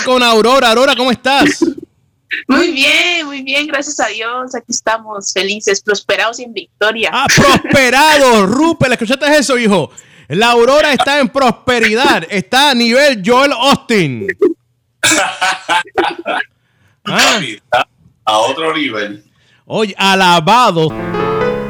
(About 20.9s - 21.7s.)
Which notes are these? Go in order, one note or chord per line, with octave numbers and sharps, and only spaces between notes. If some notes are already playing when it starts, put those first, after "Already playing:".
Already playing: A2
F3
G#4
C#3 A4
G#3 B4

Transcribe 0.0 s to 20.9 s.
con Aurora. Aurora, ¿cómo estás? Muy bien, muy bien, gracias a Dios. Aquí estamos felices, prosperados y en victoria. Ah, prosperado. Rupel, ¿escuchaste eso, hijo? La Aurora está en prosperidad. Está a nivel Joel Austin. Ah. a, a otro nivel. Oye, alabado